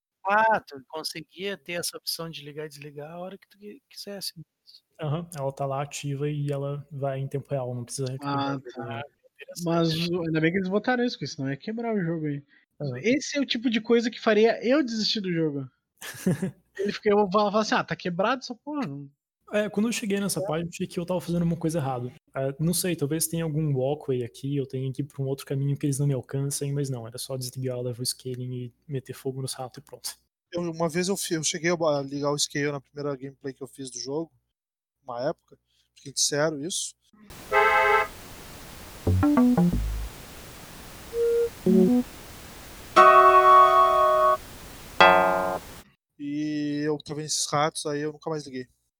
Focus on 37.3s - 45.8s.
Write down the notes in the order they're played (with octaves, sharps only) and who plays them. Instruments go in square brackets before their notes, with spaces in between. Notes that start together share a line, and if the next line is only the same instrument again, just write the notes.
[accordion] G#4 A4 C5 E5
[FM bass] F#2
D4
B3
F3
G#1
[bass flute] A#4
[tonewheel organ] F#3 [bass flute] A3
[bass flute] B3
[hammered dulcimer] F#4 D#5 E5 [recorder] C#6
[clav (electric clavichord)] F#2 F3 E5